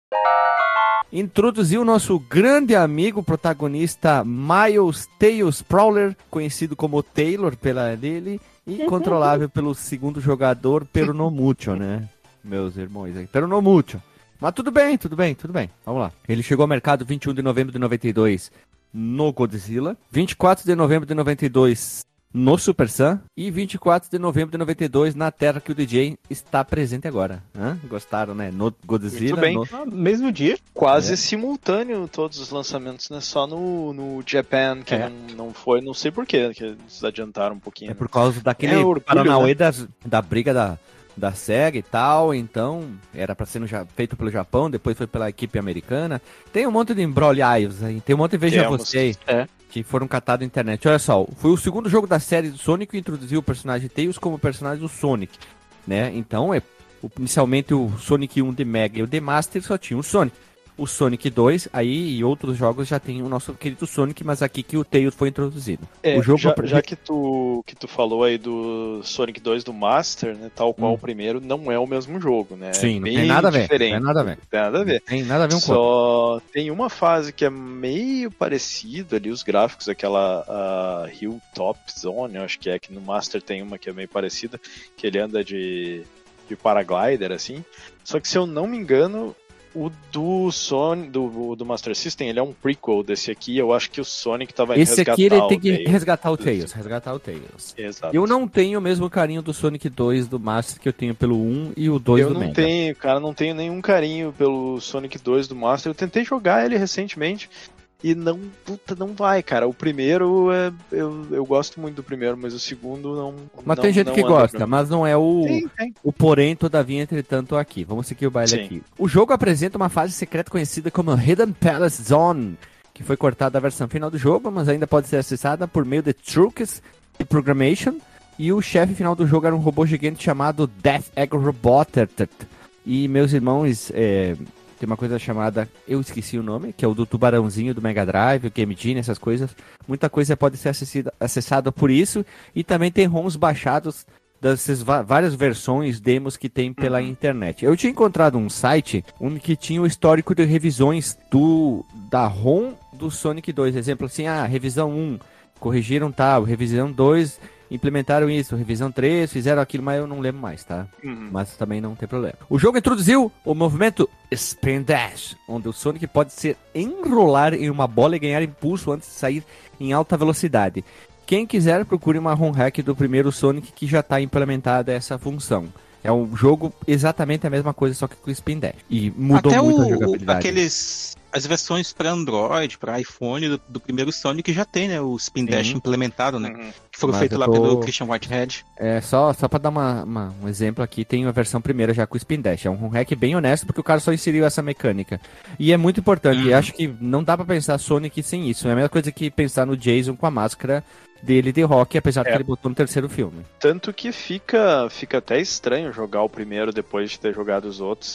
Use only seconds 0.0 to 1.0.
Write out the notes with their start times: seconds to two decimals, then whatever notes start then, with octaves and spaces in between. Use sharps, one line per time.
0.12 C5 D#5 G#5 A#5
0.24 F5 F#5 D6 E6 F#6
0.45 F#6
0.57 E5 C#6 D#6 F6 F#6 C7
0.76 A5 C6 C#6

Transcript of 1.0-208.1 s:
Introduziu nosso grande amigo protagonista Miles Tails Prowler, conhecido como Taylor pela dele e controlável pelo segundo jogador Peronomucho, né? Meus irmãos aí. Peronomucho. Mas tudo bem, tudo bem, tudo bem. Vamos lá. Ele chegou ao mercado 21 de novembro de 92 no Godzilla, 24 de novembro de 92 no Super Sam e 24 de novembro de 92 na Terra que o DJ está presente agora. Hã? Gostaram, né? No Godzilla. Muito bem. No... Ah, mesmo dia. Quase é. simultâneo todos os lançamentos, né? Só no, no Japan que é. não, não foi, não sei porquê, que eles adiantaram um pouquinho. É por causa daquele é Paranauê né? da, da briga da da SEGA e tal, então era para ser no, feito pelo Japão, depois foi pela equipe americana. Tem um monte de embrolhaios aí, tem um monte de Veja Temos, Você é. que foram catados na internet. Olha só, foi o segundo jogo da série do Sonic que introduziu o personagem Tails como personagem do Sonic, né? Então, é, inicialmente o Sonic 1 de Mega e o de Master só tinha o Sonic o Sonic 2, aí e outros jogos já tem o nosso querido Sonic, mas aqui que o Tails foi introduzido. É, o jogo já, já, que tu que tu falou aí do Sonic 2 do Master, né, tal qual hum. o primeiro, não é o mesmo jogo, né? Sim, é não tem nada a ver. Diferente, não tem nada a ver. Tem nada a ver. Tem nada a ver um Só tem uma fase que é meio parecido ali os gráficos, aquela uh, Hilltop Zone, eu acho que é que no Master tem uma que é meio parecida, que ele anda de de paraglider assim. Só que se eu não me engano, o do Sonic, do, do Master System, ele é um prequel desse aqui. Eu acho que o Sonic tava Esse resgatar aqui ele tem que Tails. resgatar o Tails, resgatar o Tails. Exato. Eu não tenho o mesmo carinho do Sonic 2 do Master que eu tenho pelo 1 e o 2 eu do Mega. Eu não tenho, cara, não tenho nenhum carinho pelo Sonic 2 do Master. Eu tentei jogar ele recentemente e não, puta, não vai, cara. O primeiro, é, eu, eu gosto muito do primeiro, mas o segundo não. Mas não, tem gente que gosta, mas não é o, sim, o porém, todavia, entretanto, aqui. Vamos seguir o baile sim. aqui. O jogo apresenta uma fase secreta conhecida como Hidden Palace Zone, que foi cortada da versão final do jogo, mas ainda pode ser acessada por meio de truques de programmation. E o chefe final do jogo era um robô gigante chamado Death Egg Robot. E meus irmãos, é, tem uma coisa chamada, eu esqueci o nome, que é o do tubarãozinho do Mega Drive, o Game Genie, essas coisas. Muita coisa pode ser acessida, acessada por isso. E também tem ROMs baixados dessas várias versões, demos que tem pela uhum. internet. Eu tinha encontrado um site onde que tinha o histórico de revisões do da ROM do Sonic 2. Exemplo assim, ah, revisão 1, corrigiram tal, revisão 2 implementaram isso, revisão 3, fizeram aquilo, mas eu não lembro mais, tá? Uhum. Mas também não tem problema. O jogo introduziu o movimento Spin Dash, onde o Sonic pode se enrolar em uma bola e ganhar impulso antes de sair em alta velocidade. Quem quiser, procure uma ROM hack do primeiro Sonic que já está implementada essa função. É um jogo exatamente a mesma coisa, só que com Spin Dash. E mudou Até muito a o, jogabilidade. aqueles. As versões para Android, para iPhone do, do primeiro Sonic já tem, né? O Spin Dash Sim. implementado, né? Uhum. Que foram Mas feitos lá tô- pelo Christian Whitehead. É, só, só pra dar uma, uma- um exemplo aqui, tem a versão primeira já com o Spin Dash. É um hack bem honesto, porque o cara só inseriu essa mecânica. E é muito importante, Uhum. acho que não dá pra pensar Sonic sem isso. É a mesma coisa que pensar no Jason com a máscara dele de rock, apesar de É. que ele botou no terceiro filme. Tanto que fica, fica até estranho jogar o primeiro depois de ter jogado os outros